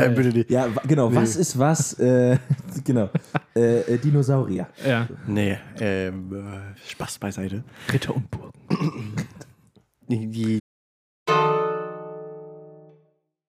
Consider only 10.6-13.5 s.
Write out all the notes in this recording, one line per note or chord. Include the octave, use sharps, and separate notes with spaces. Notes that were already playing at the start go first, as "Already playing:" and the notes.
D#3 F3 F#4 A4 D5 D#5